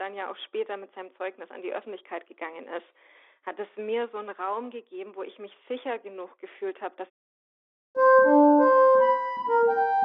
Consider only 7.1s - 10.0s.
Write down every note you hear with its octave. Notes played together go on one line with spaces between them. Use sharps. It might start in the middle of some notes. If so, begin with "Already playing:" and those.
C5
D4
C5
B5
A#4
G5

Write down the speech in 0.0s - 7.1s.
dann ja auch später mit seinem Zeugnis an die Öffentlichkeit gegangen ist, hat es mir so einen Raum gegeben, wo ich mich sicher genug gefühlt habe, dass